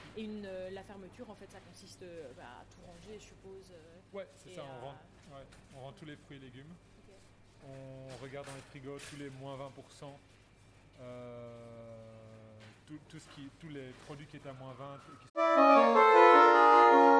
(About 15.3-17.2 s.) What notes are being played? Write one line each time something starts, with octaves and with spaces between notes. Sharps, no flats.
E4 D5
C#4 D#5
D5
A#3 C#5
A4 C5
F4 B4
D4 A#4
G#4
F4
C#4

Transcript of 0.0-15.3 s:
Et une, euh, la fermeture, en fait, ça consiste euh, bah, à tout ranger, je suppose. Ouais, c'est ça, on rend, ouais, on rend tous les fruits et légumes. On regarde dans les frigos tous les moins 20%. euh, tout, tout ce qui, tous les produits qui étaient à moins 20 et qui ne